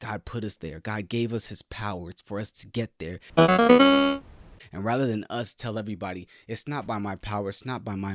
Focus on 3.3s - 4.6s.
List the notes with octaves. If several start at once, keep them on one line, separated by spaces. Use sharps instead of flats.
E3
F#3
A#3
B3
C#4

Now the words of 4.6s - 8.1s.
And rather than us tell everybody, it's not by my power, it's not by my